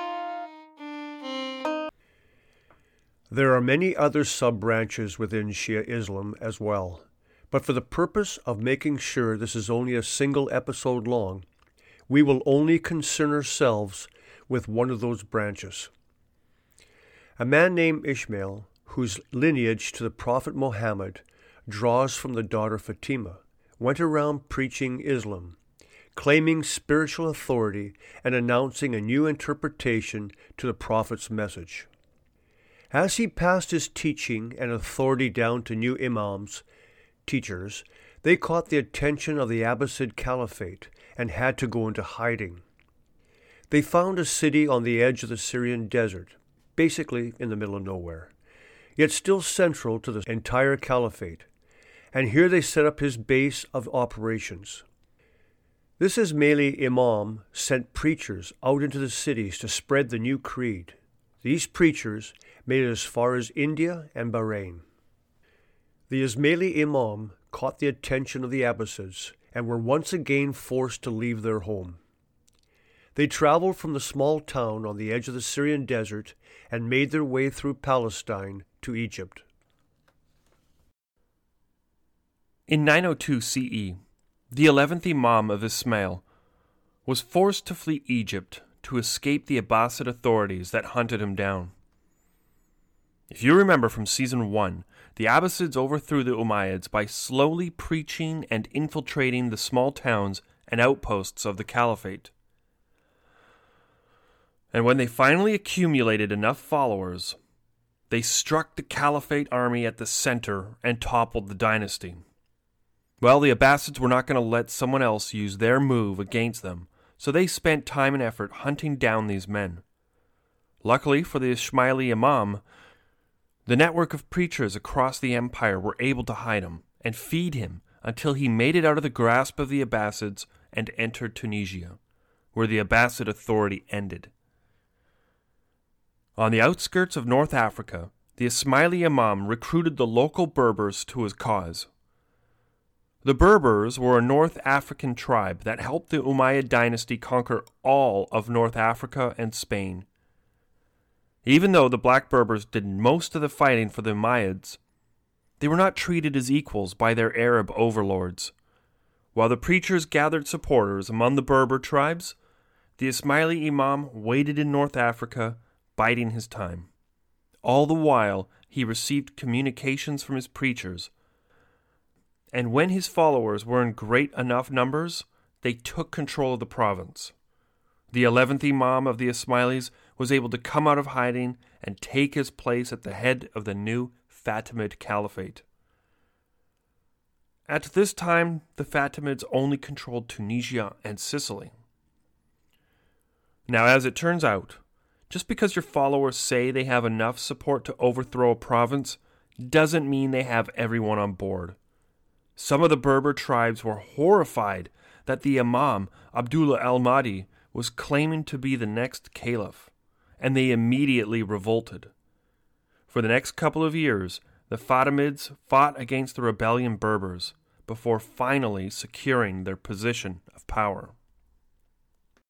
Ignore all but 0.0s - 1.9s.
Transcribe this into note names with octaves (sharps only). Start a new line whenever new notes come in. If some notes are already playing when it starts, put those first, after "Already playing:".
Already playing: D#4 F4
D4
C4
D#4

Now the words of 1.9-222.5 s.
There are many other sub branches within Shia Islam as well, but for the purpose of making sure this is only a single episode long, we will only concern ourselves with one of those branches. A man named Ishmael, whose lineage to the Prophet Muhammad draws from the daughter Fatima, went around preaching Islam, claiming spiritual authority and announcing a new interpretation to the Prophet's message. As he passed his teaching and authority down to new imams, teachers, they caught the attention of the Abbasid Caliphate and had to go into hiding. They found a city on the edge of the Syrian desert, basically in the middle of nowhere, yet still central to the entire caliphate and here they set up his base of operations. This Ismaili Imam sent preachers out into the cities to spread the new creed. These preachers made it as far as India and Bahrain. The Ismaili Imam caught the attention of the Abbasids and were once again forced to leave their home. They traveled from the small town on the edge of the Syrian desert and made their way through Palestine to Egypt. In 902 CE, the 11th Imam of Ismail was forced to flee Egypt to escape the Abbasid authorities that hunted him down. If you remember from season 1, the Abbasids overthrew the Umayyads by slowly preaching and infiltrating the small towns and outposts of the caliphate. And when they finally accumulated enough followers, they struck the caliphate army at the center and toppled the dynasty. Well, the Abbasids were not going to let someone else use their move against them, so they spent time and effort hunting down these men. Luckily for the Ismaili Imam, the network of preachers across the empire were able to hide him and feed him until he made it out of the grasp of the Abbasids and entered Tunisia, where the Abbasid authority ended. On the outskirts of North Africa, the Ismaili Imam recruited the local Berbers to his cause. The Berbers were a North African tribe that helped the Umayyad dynasty conquer all of North Africa and Spain. Even though the Black Berbers did most of the fighting for the Umayyads, they were not treated as equals by their Arab overlords. While the preachers gathered supporters among the Berber tribes, the Ismaili Imam waited in North Africa, biding his time. All the while, he received communications from his preachers. And when his followers were in great enough numbers, they took control of the province. The eleventh Imam of the Ismailis was able to come out of hiding and take his place at the head of the new Fatimid Caliphate. At this time, the Fatimids only controlled Tunisia and Sicily. Now, as it turns out, just because your followers say they have enough support to overthrow a province doesn't mean they have everyone on board. Some of the Berber tribes were horrified that the Imam, Abdullah al Mahdi, was claiming to be the next caliph, and they immediately revolted. For the next couple of years, the Fatimids fought against the rebellion Berbers before finally securing their position of power.